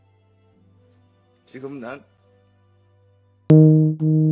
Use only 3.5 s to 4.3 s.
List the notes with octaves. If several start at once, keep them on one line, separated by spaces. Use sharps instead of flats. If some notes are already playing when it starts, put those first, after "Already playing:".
Already playing: D#3
D#3